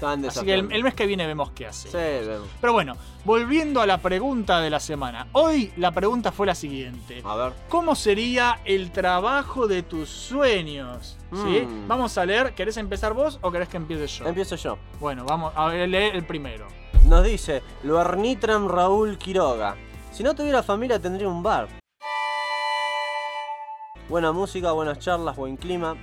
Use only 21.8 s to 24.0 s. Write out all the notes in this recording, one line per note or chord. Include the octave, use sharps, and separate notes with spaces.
D5 A5 B5